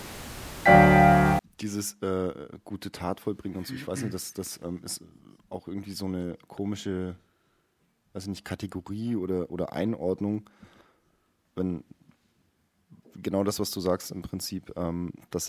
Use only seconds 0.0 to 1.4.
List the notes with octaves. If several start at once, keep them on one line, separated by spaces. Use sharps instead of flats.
D2 F#3 D5 F5 G5 B6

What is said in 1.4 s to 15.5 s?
dieses äh, gute Tat vollbringen und so, ich weiß nicht, das, das ähm, ist auch irgendwie so eine komische, weiß ich nicht, Kategorie oder, oder Einordnung, wenn, genau das, was du sagst im Prinzip, ähm, dass